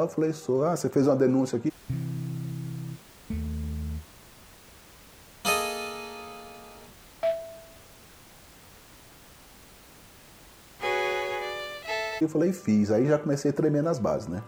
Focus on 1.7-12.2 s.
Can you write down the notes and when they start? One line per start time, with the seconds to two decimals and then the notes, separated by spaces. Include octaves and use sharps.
1.90 C3 E3
3.30 D#2 A3
5.45 A#3 G#4 A4 D#5
7.23 E5
10.81 F#4 G#4 B4 C#5 G#5
11.41 D5
11.84 A4 E5